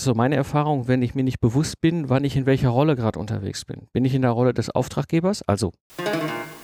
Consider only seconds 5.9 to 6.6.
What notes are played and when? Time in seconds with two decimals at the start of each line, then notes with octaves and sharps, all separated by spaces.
5.98 F3
6.06 G#3
6.13 E3
6.21 D#3
6.28 A#2